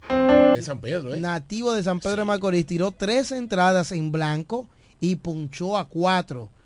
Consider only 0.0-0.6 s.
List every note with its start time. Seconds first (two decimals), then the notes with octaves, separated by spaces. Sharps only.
0.10 C4
0.29 D4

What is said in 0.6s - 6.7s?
de San Pedro, ¿eh? nativo de San Pedro de Macorís, tiró tres entradas en blanco y punchó a cuatro,